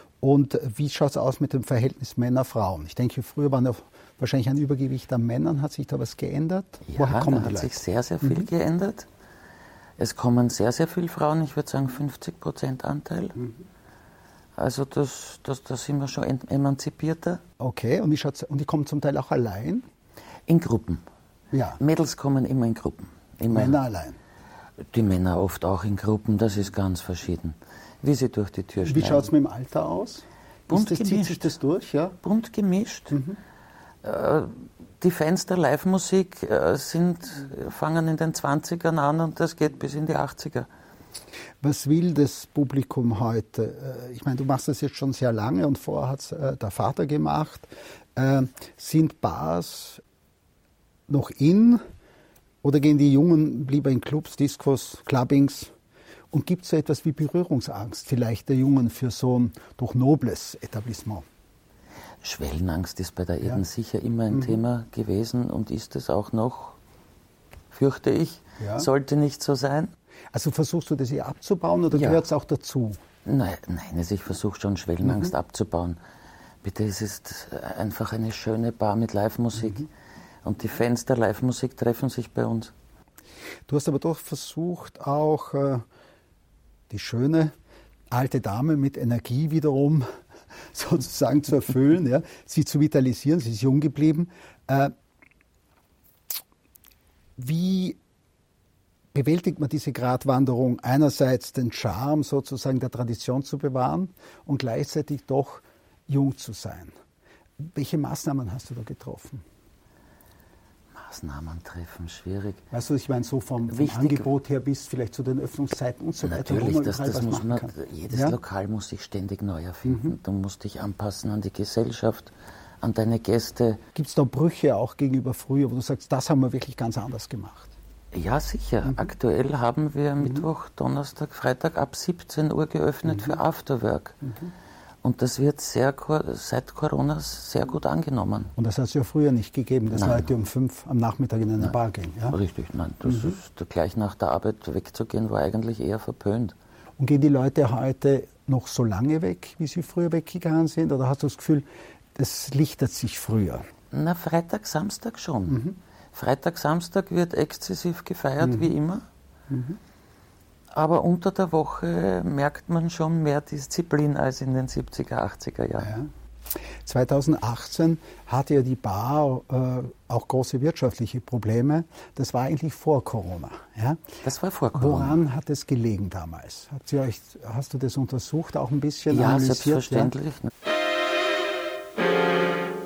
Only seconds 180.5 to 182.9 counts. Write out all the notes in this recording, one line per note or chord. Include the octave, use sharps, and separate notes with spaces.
D#4 F4 G4 C5 D#5 E5
D3 F3 G3 C#4 F#4 G#4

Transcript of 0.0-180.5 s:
Und wie schaut es aus mit dem Verhältnis Männer-Frauen? Ich denke, früher war da wahrscheinlich ein Übergewicht an Männern. Hat sich da was geändert? Ja, Woher kommen da hat sich sehr, sehr viel mhm. geändert. Es kommen sehr, sehr viele Frauen, ich würde sagen 50 Prozent Anteil. Mhm. Also das, das, da sind wir schon emanzipierter. Okay, und die, und die kommen zum Teil auch allein? In Gruppen. Ja. Mädels kommen immer in Gruppen. Immer. Männer allein? Die Männer oft auch in Gruppen, das ist ganz verschieden. Wie sie durch die Tür Wie schaut es mit dem Alter aus? Bunt das, gemischt. Zieht sich das durch, ja? Bunt gemischt. Mhm. Äh, die Fans der Live-Musik äh, sind, fangen in den 20ern an und das geht bis in die 80er. Was will das Publikum heute? Äh, ich meine, du machst das jetzt schon sehr lange und vorher hat es äh, der Vater gemacht. Äh, sind Bars noch in oder gehen die Jungen lieber in Clubs, Discos, Clubbings? Und gibt es so etwas wie Berührungsangst vielleicht der Jungen für so ein doch nobles Etablissement? Schwellenangst ist bei der Eden ja. sicher immer ein mhm. Thema gewesen und ist es auch noch, fürchte ich. Ja. Sollte nicht so sein. Also versuchst du das eher abzubauen oder ja. gehört es auch dazu? Nein, nein also ich versuche schon Schwellenangst mhm. abzubauen. Bitte, es ist einfach eine schöne Bar mit Live-Musik. Mhm. Und die Fans der Live-Musik treffen sich bei uns. Du hast aber doch versucht, auch äh, die schöne alte Dame mit Energie wiederum sozusagen zu erfüllen, ja, sie zu vitalisieren. Sie ist jung geblieben. Äh, wie bewältigt man diese Gratwanderung, einerseits den Charme sozusagen der Tradition zu bewahren und gleichzeitig doch jung zu sein. Welche Maßnahmen hast du da getroffen? Maßnahmen treffen, schwierig. Weißt du, ich meine, so vom, vom Angebot her bis vielleicht zu den Öffnungszeiten und so weiter. Natürlich, das, das muss man, jedes ja? Lokal muss sich ständig neu erfinden. Mhm. Du musst dich anpassen an die Gesellschaft, an deine Gäste. Gibt es da Brüche auch gegenüber früher, wo du sagst, das haben wir wirklich ganz anders gemacht? Ja, sicher. Mhm. Aktuell haben wir mhm. Mittwoch, Donnerstag, Freitag ab 17 Uhr geöffnet für mhm. Afterwork. Mhm. Und das wird sehr, seit Corona sehr gut angenommen. Und das hat es ja früher nicht gegeben, dass nein. Leute um fünf am Nachmittag in eine nein. Bar gehen. Ja? Richtig, nein. Das mhm. ist, gleich nach der Arbeit wegzugehen, war eigentlich eher verpönt. Und gehen die Leute heute noch so lange weg, wie sie früher weggegangen sind? Oder hast du das Gefühl, das lichtet sich früher? Na, Freitag, Samstag schon. Freitag, Samstag wird exzessiv gefeiert, mhm. wie immer. Mhm. Aber unter der Woche merkt man schon mehr Disziplin als in den 70er, 80er Jahren. Ja. 2018 hatte ja die Bar äh, auch große wirtschaftliche Probleme. Das war eigentlich vor Corona. Ja? Das war vor Corona. Woran hat es gelegen damals? Euch, hast du das untersucht, auch ein bisschen Ja, selbstverständlich, ja?